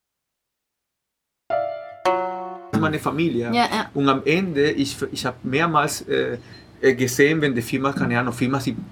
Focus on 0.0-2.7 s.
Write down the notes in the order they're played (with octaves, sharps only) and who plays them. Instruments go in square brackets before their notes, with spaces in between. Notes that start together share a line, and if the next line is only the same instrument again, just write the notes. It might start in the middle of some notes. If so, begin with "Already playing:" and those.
[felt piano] D5 E5 F5
[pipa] F#3 [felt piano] F4 F#4